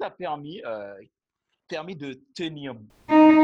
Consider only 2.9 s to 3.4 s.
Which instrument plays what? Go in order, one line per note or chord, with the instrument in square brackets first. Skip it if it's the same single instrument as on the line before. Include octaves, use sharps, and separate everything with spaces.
[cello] D#4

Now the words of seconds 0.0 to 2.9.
t'a permis, euh, permis de, tenir,